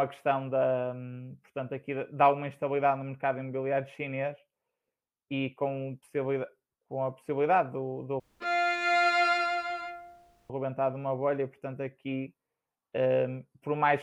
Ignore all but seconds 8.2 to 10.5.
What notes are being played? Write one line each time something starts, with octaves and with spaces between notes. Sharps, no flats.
F4 F5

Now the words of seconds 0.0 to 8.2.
a questão da, um, portanto, aqui dá uma instabilidade no mercado imobiliário chinês e com, possibilidade, com a possibilidade do, do